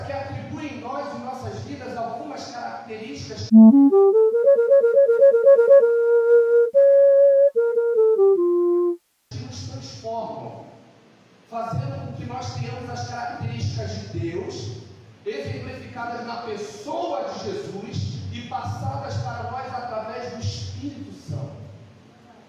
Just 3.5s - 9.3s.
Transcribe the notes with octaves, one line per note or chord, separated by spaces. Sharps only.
A3
C#4
G4
A4
A#4
C#5
A#4
C#5
A#4
C#5
A#4
C#5
A#4
C#5
A#4
C#5
A#4
C#5
A#4
A#4
A4
G4
F4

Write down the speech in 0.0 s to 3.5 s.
que atribui em nós, em nossas vidas, algumas características